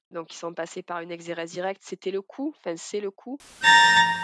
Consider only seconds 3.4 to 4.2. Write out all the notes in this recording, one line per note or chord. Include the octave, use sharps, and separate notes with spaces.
A#5 G6 A6 A#6